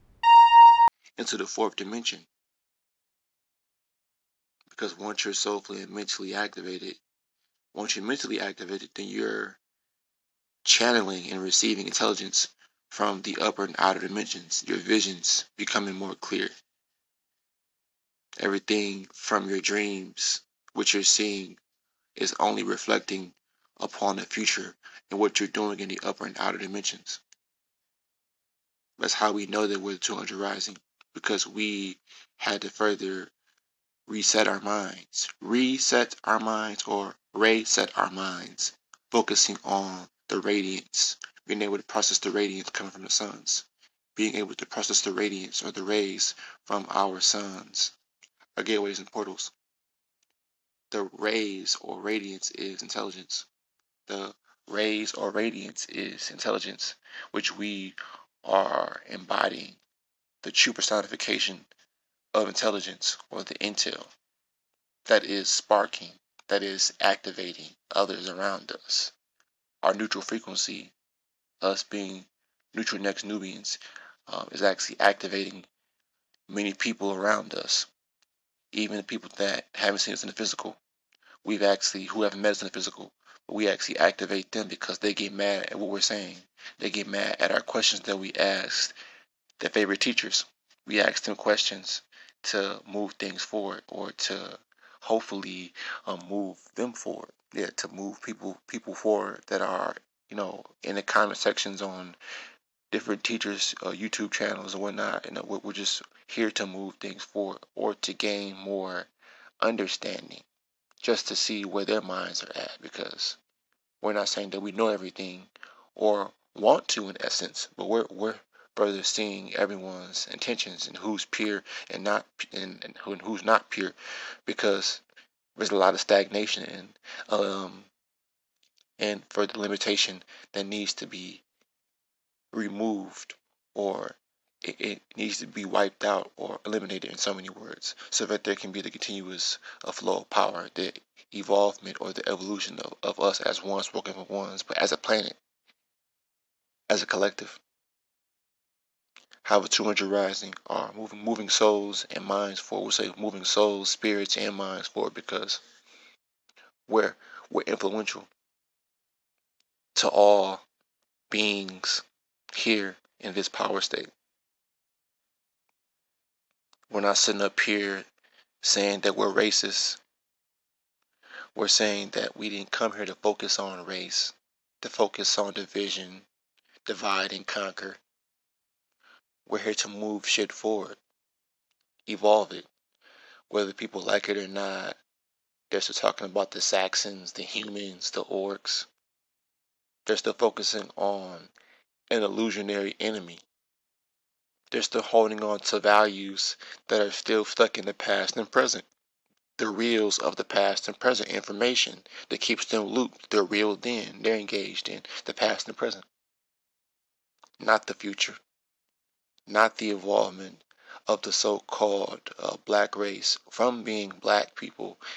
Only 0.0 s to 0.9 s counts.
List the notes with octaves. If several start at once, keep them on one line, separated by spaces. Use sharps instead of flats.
A#5